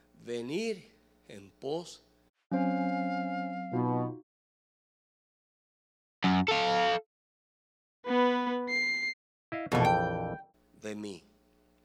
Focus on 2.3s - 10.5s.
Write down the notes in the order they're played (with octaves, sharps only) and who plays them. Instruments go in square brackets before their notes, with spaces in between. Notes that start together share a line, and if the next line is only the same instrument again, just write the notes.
[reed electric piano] F#3 C4 [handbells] C#4 C5 G#5 [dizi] F5
[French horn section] B2 [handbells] D#4 F4 F#4
[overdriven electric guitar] F#2
A4 F5
[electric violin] B3 B4
C7
[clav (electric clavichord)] E4 D#5 F5
[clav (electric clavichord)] A#1 F2 E3 [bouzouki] B2 A3
[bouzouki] G5